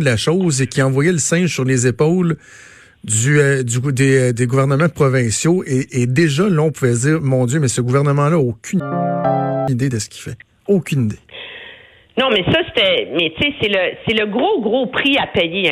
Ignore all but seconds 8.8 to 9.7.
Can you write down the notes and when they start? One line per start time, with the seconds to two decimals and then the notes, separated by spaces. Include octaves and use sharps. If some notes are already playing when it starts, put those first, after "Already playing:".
Already playing: C#3 D5 F5
8.92 F3
9.24 C#3 E5 G5